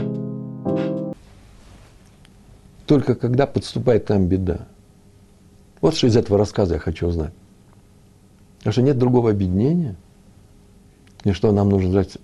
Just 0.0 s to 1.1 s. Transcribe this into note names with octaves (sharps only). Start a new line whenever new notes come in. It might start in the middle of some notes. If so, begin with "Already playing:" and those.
Already playing: C3 E3 G#3 C4
D#3 G3 C4 E4 G4